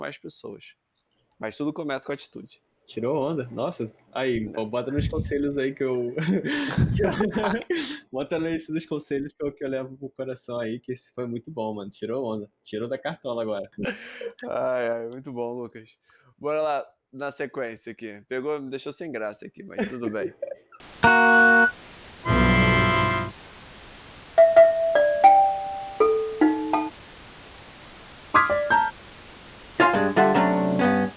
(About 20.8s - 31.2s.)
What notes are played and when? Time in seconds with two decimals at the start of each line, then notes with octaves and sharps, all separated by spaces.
21.04 A#3 F#4 F#6
22.26 B1 G2 F3 E4 C6
24.38 E5
24.57 E5
24.95 D5
25.24 G5
26.00 A4
26.41 D#4
26.73 A5
28.34 C6 D6 D#6 F6 G#6 B6
28.50 D5
28.70 A5 A#5 G6
29.80 F4 C#5 F5 G#5 C6
29.93 G2 G#3 D4
30.16 D3 G3 F4 A4 E5 F#5
30.34 C3 F#3 A3 C#4 D4
30.79 G2 B3 C#4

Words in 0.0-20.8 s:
mais pessoas. Mas tudo começa com atitude. Tirou onda. Nossa, aí, bota nos conselhos aí que eu. bota na lista dos conselhos que eu, que eu levo pro coração aí, que esse foi muito bom, mano. Tirou onda. Tirou da cartola agora. ai, ai, muito bom, Lucas. Bora lá na sequência aqui. Pegou, me deixou sem graça aqui, mas tudo bem.